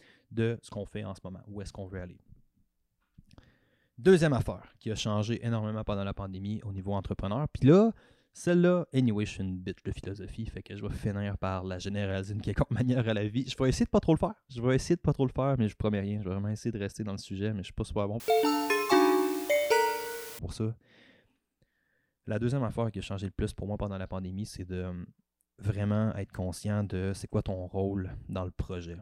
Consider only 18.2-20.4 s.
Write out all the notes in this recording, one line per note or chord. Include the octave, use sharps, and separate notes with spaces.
A4 F5
D4 A5 E6
G#4 C6 A6 D#7
D4 D#4 F#4 F5 G#5 C#6
D5 C7 C#7
A4 A#4 A#5 F#6 B6